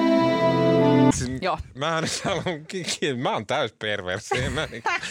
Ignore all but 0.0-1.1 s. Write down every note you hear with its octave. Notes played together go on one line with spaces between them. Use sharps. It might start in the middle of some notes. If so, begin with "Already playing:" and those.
Already playing: G#3 C4 E4
F2 C3 F3 B3
D4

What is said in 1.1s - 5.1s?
siis- Joo. Mä en halua, ki- mä oon täys perversi, mä, niin,